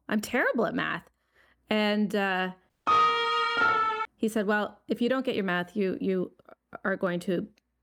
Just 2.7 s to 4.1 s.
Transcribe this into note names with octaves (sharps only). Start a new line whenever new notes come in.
A#4 D#6
F6
A4 E6